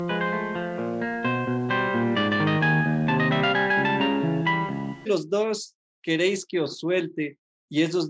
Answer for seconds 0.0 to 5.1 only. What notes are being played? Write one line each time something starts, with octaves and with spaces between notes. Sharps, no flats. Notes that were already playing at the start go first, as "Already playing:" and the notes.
Already playing: F3
G#3 B4
C5
A3
F3
A#2
A#3
B2 C5
B2
G3 C5
A#2
G#2 D5
D5
D#3
D#5
D#2 G#5
D#2
C3 A5
D#5
G3 E5
F5
G3 G#5
G#5
C#2
A5
C#3 A#5
E3
G3 B5
C#2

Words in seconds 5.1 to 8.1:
los dos queréis que os suelte? Y ellos